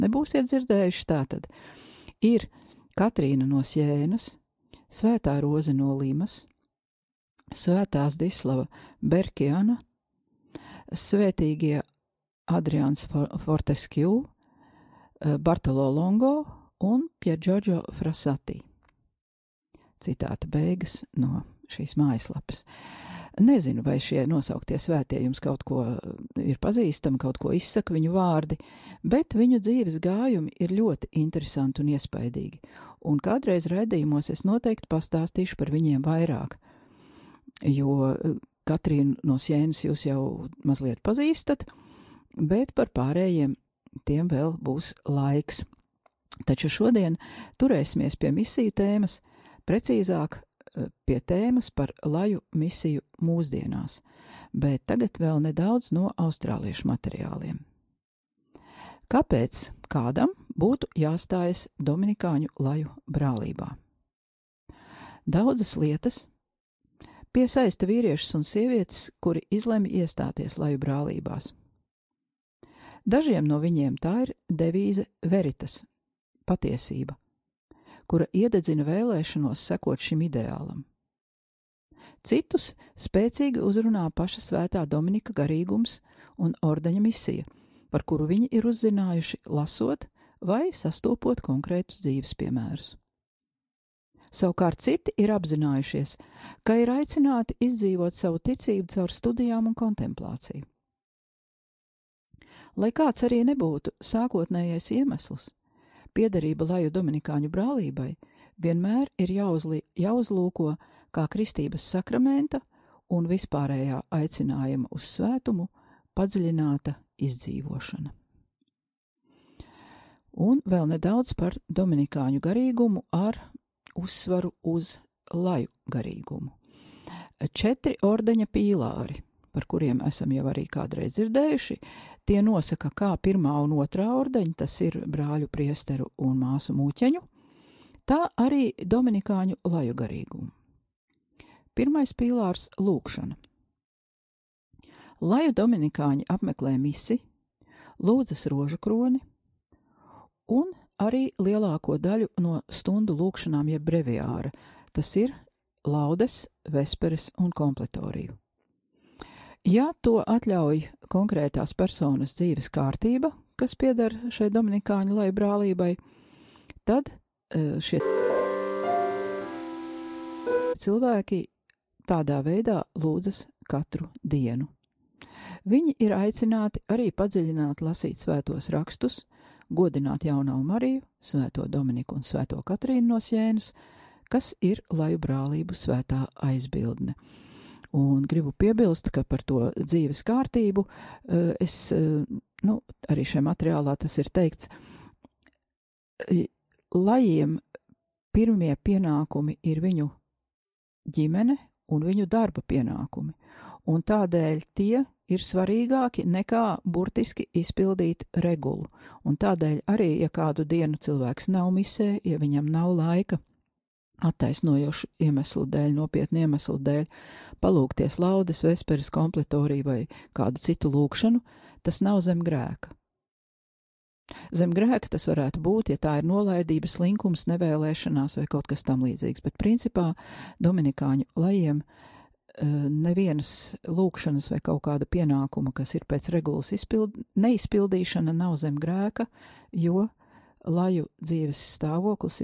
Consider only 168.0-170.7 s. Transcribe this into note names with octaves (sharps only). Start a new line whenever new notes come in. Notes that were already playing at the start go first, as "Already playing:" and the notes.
Already playing: C3 G3 D4 G4 A4 C5
B4
C5
F5
F3 C4 E4
B4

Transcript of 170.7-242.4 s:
cilvēki tādā veidā lūdzas katru dienu. Viņi ir aicināti arī padziļināt, lasīt svētos rakstus, godināt jaunā Mariju, svēto Dominiku un svēto Katrīnu no Sienas, kas ir laju brālību svētā aizbildne. Un gribu piebilst, ka par to dzīves kārtību eh, es, eh, nu, arī šajā materiālā tas ir teikts, lajiem pirmie pienākumi ir viņu ģimene un viņu darba pienākumi, un tādēļ tie ir svarīgāki nekā burtiski izpildīt regulu, un tādēļ arī, ja kādu dienu cilvēks nav misē, ja viņam nav laika, attaisnojošu iemeslu dēļ, nopietnu iemeslu dēļ, palūkties laudes, vesperes kompletoriju vai kādu citu lūkšanu, tas nav zem grēka. Zem grēka tas varētu būt, ja tā ir nolaidība, slinkums, nevēlēšanās vai kaut kas tam līdzīgs, bet principā Dominikāņu lajiem eh, nevienas lūkšanas vai kaut kāda pienākuma, kas ir pēc regulas izpild, neizpildīšana, nav zem grēka, jo laju dzīves stāvoklis